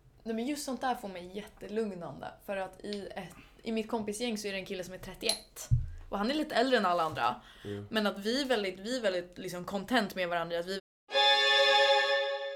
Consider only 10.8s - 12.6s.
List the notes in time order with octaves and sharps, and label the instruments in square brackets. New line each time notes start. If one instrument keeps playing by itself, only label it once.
[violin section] G#4 C#5 G#5 A6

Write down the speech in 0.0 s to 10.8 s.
Nej, men just sånt där får mig jättelugnande. För att i, ett, i mitt kompisgäng så är det en kille som är 31. Och han är lite äldre än alla andra. Men att vi är väldigt, vi är väldigt liksom content med varandra, att vi är